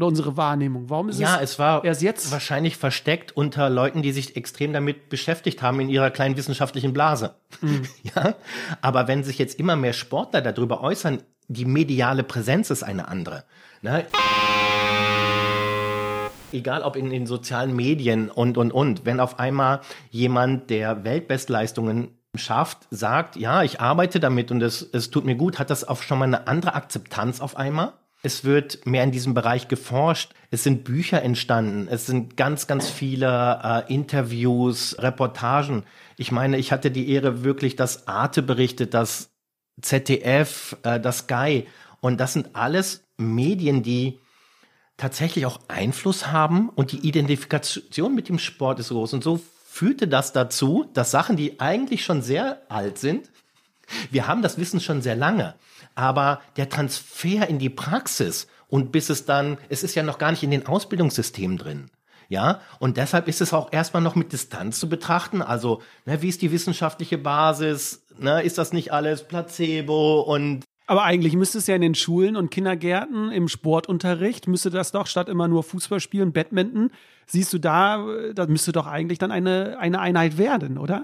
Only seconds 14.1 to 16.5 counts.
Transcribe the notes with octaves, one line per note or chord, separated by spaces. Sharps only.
G#4 C5